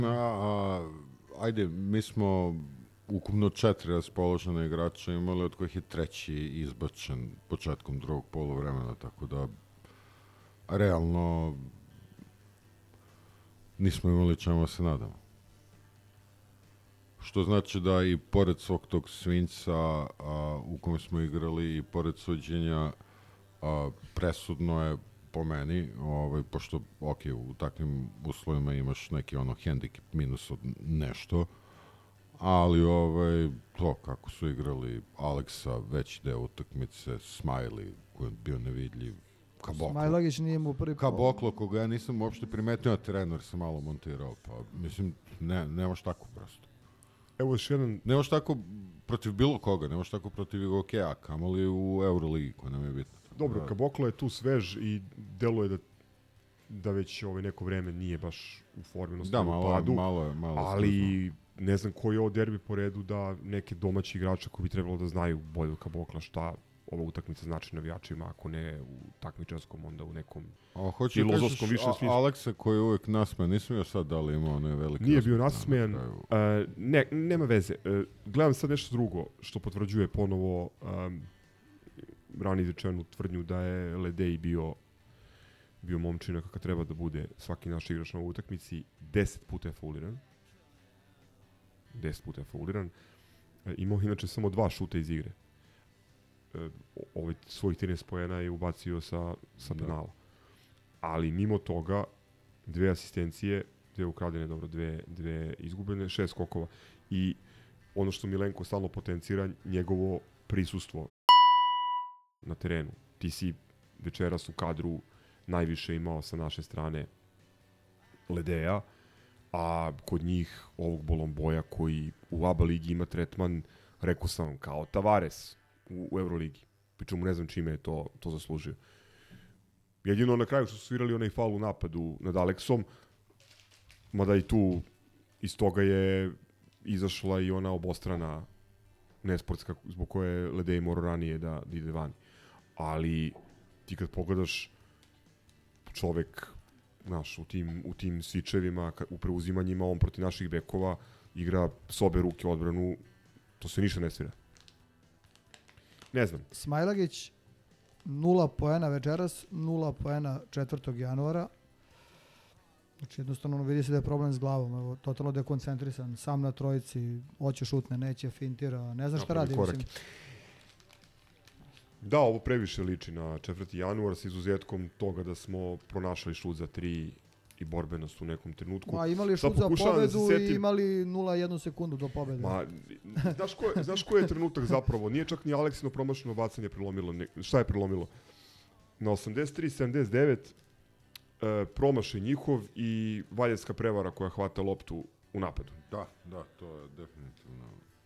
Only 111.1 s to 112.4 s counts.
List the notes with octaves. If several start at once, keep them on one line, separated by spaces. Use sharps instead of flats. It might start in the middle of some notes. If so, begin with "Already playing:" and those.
B5